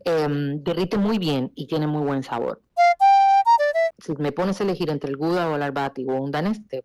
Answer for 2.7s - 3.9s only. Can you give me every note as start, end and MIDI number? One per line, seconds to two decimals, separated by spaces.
2.77 2.92 77
3.00 3.41 79
3.46 3.55 82
3.59 3.71 74
3.74 3.86 76